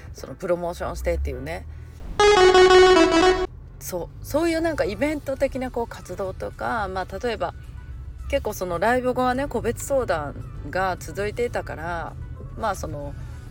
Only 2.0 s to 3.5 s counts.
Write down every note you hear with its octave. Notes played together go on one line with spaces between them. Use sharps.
G#4
F#4
F#4
F#4
E4
E4
F#4